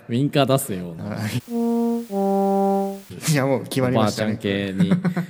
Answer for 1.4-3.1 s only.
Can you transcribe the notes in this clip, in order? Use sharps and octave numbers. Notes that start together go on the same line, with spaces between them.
A#3
G3